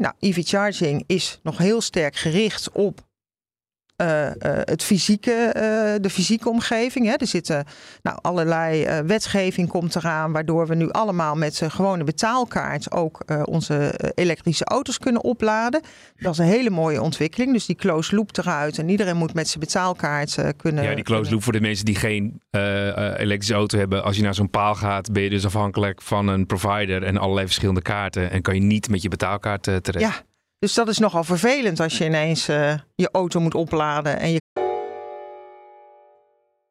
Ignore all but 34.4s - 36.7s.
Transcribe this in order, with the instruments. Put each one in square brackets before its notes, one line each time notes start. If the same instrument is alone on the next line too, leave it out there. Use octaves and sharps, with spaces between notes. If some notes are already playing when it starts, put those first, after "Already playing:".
[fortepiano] F#4 G#4 A#4 D5 F#5 G#5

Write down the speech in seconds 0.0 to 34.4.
Nou, EV charging is nog heel sterk gericht op uh, uh, het fysieke, uh, de fysieke omgeving. Hè. Er zitten nou, allerlei wetgeving komt eraan, waardoor we nu allemaal met gewone betaalkaart ook onze elektrische auto's kunnen opladen. Dat is een hele mooie ontwikkeling. Dus die closed loop eruit en iedereen moet met zijn betaalkaart kunnen. Ja, die closed loop voor de mensen die geen elektrische auto hebben. Als je naar zo'n paal gaat, ben je dus afhankelijk van een provider en allerlei verschillende kaarten. En kan je niet met je betaalkaart terecht. Ja. Dus dat is nogal vervelend als je ineens uh, je auto moet opladen en je